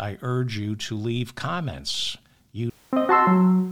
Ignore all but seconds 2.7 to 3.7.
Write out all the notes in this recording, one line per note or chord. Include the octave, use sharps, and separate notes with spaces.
C4 D#5
F#4 A5 C6 E6
F#3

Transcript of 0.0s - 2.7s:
I urge you to leave comments. You